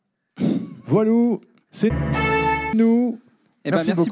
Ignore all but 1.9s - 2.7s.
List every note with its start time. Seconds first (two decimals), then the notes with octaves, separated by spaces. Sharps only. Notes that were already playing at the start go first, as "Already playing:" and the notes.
Already playing: D2 C#3 E3
2.13 A4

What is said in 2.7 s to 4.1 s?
nous. Eh ben, merci, beaucoup.